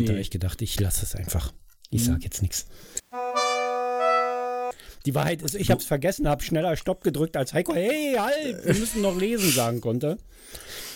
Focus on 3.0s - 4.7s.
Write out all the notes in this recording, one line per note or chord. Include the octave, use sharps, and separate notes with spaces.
B3
B3 D5
E5